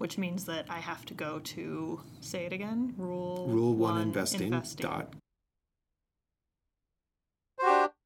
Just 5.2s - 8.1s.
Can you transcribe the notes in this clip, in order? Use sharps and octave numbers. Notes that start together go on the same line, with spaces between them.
D4 F#4 G4 C5